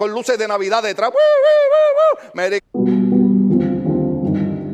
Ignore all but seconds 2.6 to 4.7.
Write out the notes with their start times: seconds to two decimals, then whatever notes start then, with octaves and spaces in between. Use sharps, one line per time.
2.74 B2 G3 B3
3.12 B2 G3 B3
3.49 D#2 D3 F3 C4
3.85 D#2 D3 F3 C4
4.23 G1 G2 D#3